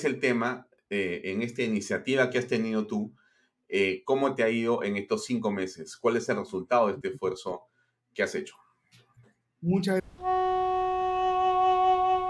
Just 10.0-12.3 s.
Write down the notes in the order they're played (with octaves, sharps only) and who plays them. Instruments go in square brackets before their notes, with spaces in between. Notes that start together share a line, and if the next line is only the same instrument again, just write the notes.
[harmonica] F#4